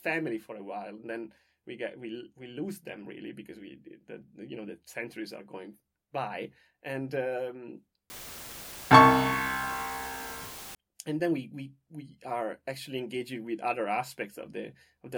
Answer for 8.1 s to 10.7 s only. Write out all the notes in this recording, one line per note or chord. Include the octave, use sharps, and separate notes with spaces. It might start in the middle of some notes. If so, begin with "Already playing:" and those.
C2 A5 C#6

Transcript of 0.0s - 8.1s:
family for a while, and then we get we we lose them really because we the, you know the centuries are going by, and um,